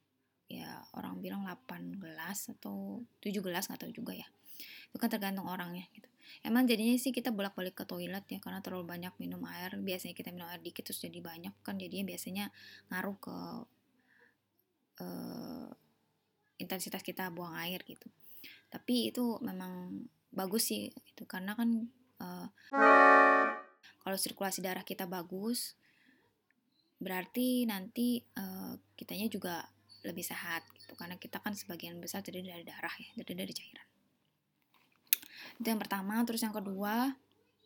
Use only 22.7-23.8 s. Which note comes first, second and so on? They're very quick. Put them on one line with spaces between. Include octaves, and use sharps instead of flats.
C#4 A3 D#5 D5 F#4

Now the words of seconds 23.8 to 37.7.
kalau sirkulasi darah kita bagus berarti nanti uh, kitanya juga lebih sehat gitu. Karena kita kan sebagian besar terdiri dari darah ya terdiri dari cairan. Itu yang pertama. Terus yang kedua